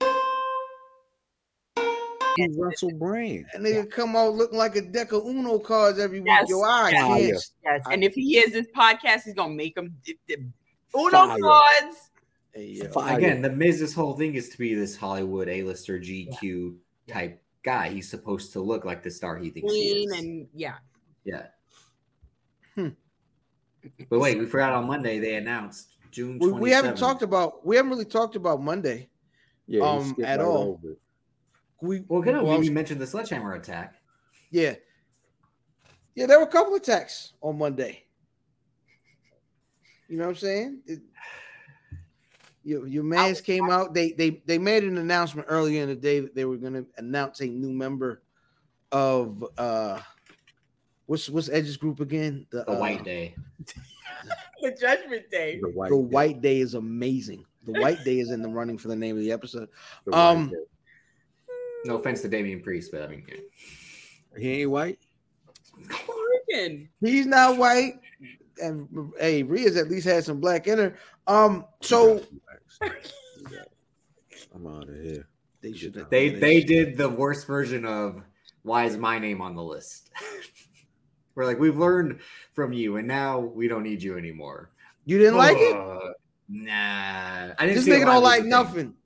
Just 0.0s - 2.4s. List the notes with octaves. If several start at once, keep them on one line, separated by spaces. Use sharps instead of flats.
C5
A#4
C5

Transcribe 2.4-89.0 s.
And, Russell Brand. And they come out looking like a deck of Uno cards every week. Yes, Yo, I yes, can't. yes. yes, and if he is this podcast, he's gonna make him d- d- Uno Fire. cards. Fire. Again, the Miz's whole thing is to be this Hollywood A-lister GQ type guy. He's supposed to look like the star he thinks he is. and yeah. yeah. Hmm. But wait, we forgot on Monday they announced June. We, we haven't talked about. We haven't really talked about Monday. Yeah, Um, at right all. We Well, good. well, we mentioned the sledgehammer attack. yeah, yeah. There were a couple of attacks on Monday. You know what I'm saying? It- your your man's came out. They they they made an announcement earlier in the day that they were going to announce a new member of uh what's what's Edge's group again? The uh, White Day. The Judgment Day. The white, The White Day is amazing. The White Day is in the running for the name of the episode. the um, guy. No offense to Damian Priest, but I mean, yeah. he ain't white. He's not white, and hey, Rhea's at least had some black in her. Um, so I'm out of here. they should have. they they did the worst version of why is my name on the list? We're like, we've learned from you, and now we don't need you anymore. You didn't like it? Uh, Nah, I didn't. This it nigga don't like nothing.